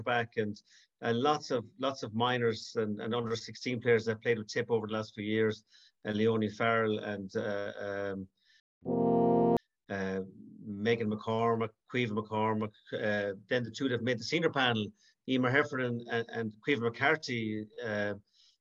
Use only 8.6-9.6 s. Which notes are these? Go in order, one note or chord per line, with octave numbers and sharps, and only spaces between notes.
F2 C3 F3 A#3